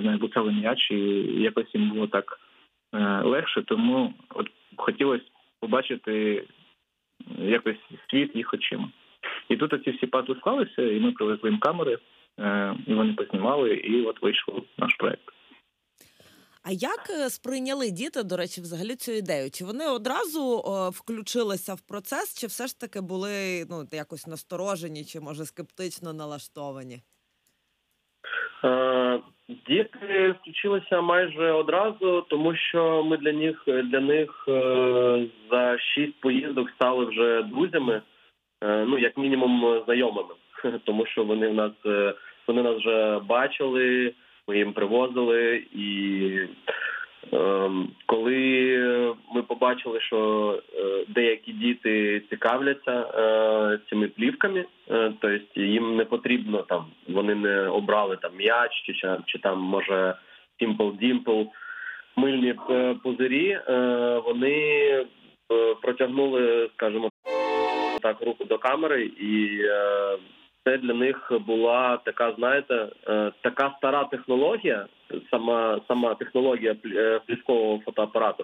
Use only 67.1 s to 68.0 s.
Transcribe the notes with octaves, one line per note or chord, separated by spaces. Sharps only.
C4 D#4 F#4 A4 C5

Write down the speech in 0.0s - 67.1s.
знаю, буцали м'яч, і якось їм було так е, легше. Тому от хотілося побачити якось світ їх очима. І тут оці всі пазли склалися, і ми привезли їм камери, е, і вони познімали, і от вийшов наш проект. А як е, сприйняли діти, до речі, взагалі цю ідею? Чи вони одразу включилися в процес, чи все ж таки були ну, якось насторожені, чи може скептично налаштовані? Е, діти включилися майже одразу, тому що ми для них для них е, за шість поїздок стали вже друзями, ну як мінімум знайомими, тому що вони в нас вони нас вже бачили ми їм привозили, і Ем, коли ми побачили, що е, деякі діти цікавляться е, цими плівками, тобто їм не потрібно там, вони не обрали там м'яч чи чи там може Simple Dimple, мильні пузирі, вони протягнули, скажімо